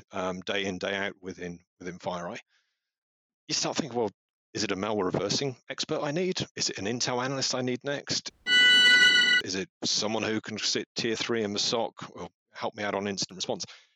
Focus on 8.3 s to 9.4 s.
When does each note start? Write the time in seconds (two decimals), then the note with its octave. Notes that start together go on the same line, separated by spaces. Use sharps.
8.49 F#6 B6